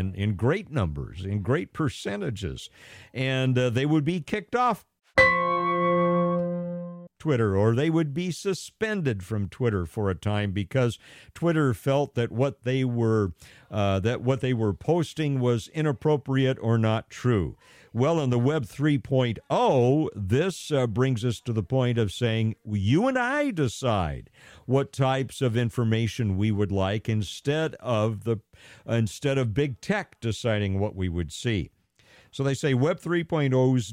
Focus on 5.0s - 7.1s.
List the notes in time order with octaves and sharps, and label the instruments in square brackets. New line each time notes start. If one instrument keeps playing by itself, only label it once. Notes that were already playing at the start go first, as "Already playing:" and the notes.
[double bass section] F3 [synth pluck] C5 [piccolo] C#6 [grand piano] B6